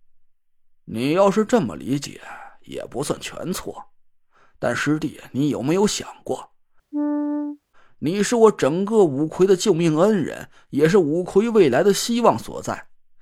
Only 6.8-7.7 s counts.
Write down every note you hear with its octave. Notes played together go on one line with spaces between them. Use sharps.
D4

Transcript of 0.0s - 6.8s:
你要是这么理解，也不算全错。但师弟，你有没有想过？